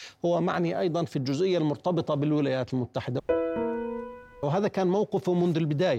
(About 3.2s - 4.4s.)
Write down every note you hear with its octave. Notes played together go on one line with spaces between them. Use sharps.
E4 B4
A#3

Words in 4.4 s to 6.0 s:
وهذا كان موقفه منذ البداية.